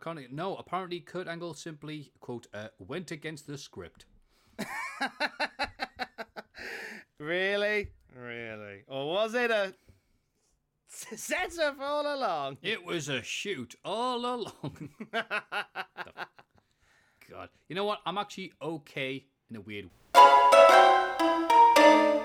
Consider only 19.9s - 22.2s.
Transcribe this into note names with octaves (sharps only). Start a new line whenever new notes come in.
G#4 B4 C#5 F5
B3 C#5 E5
F#4 C5 F#5 G5
E4
A#4
A3 D4 D#4 D5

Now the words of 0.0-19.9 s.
can't. No, apparently Kurt Angle simply quote uh, went against the script. Really? Really? Or was it a Setup all along. It was a shoot all along. God. You know what? I'm actually okay in a weird